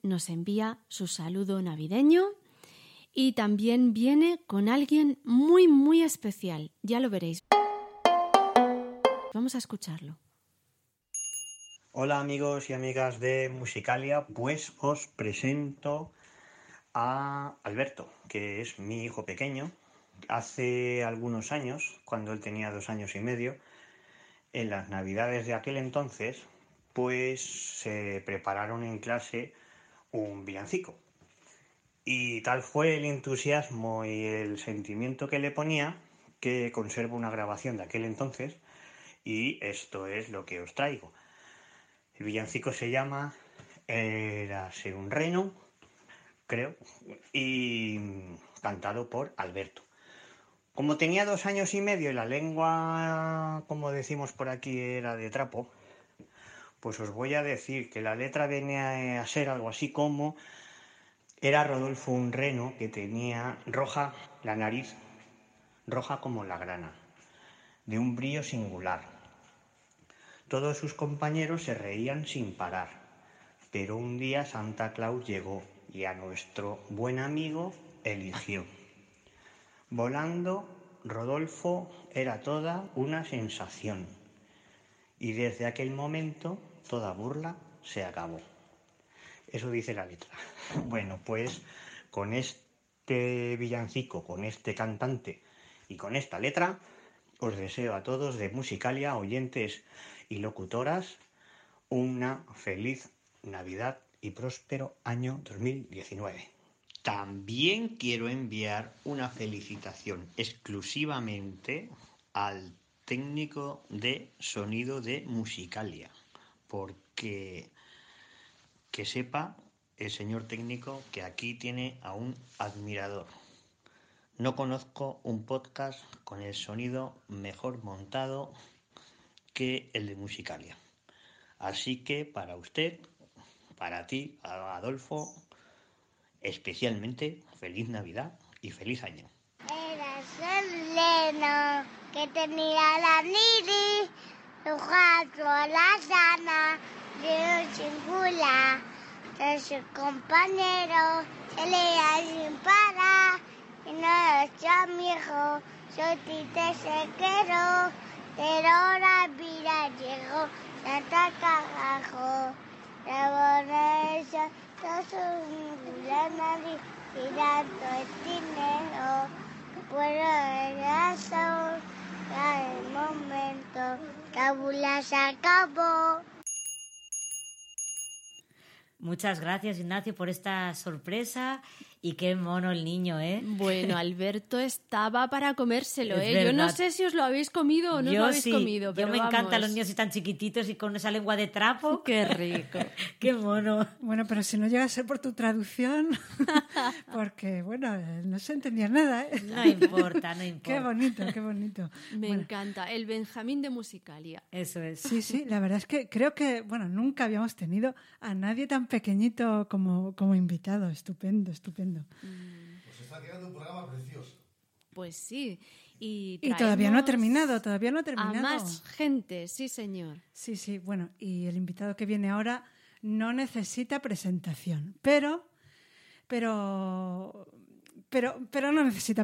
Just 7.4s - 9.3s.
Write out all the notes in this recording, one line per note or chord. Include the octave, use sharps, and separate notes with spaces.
G#4
F4
G4
B3
C5